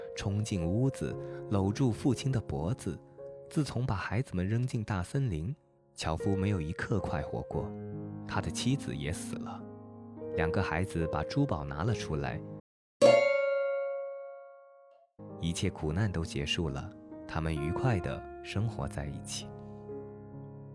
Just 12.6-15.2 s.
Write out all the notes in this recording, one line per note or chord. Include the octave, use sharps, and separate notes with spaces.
C#5 F5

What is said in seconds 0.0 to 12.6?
冲进屋子，搂住父亲的脖子。自从把孩子们扔进大森林，樵夫没有一刻快活过，他的妻子也死了。两个孩子把珠宝拿了出来，